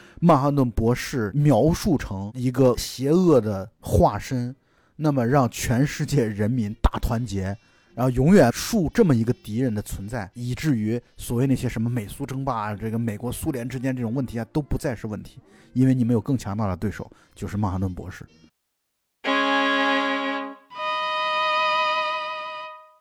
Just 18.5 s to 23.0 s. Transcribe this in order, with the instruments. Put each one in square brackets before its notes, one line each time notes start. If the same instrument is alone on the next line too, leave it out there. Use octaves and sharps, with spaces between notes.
[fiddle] G#3 C#4
[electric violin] D#5 B5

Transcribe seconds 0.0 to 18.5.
曼哈顿博士描述成一个邪恶的化身，那么让全世界人民大团结。然后永远树这么一个敌人的存在，以至于所谓那些什么美苏争霸啊，这个美国苏联之间这种问题啊，都不再是问题，因为你们有更强大的对手，就是曼哈顿博士。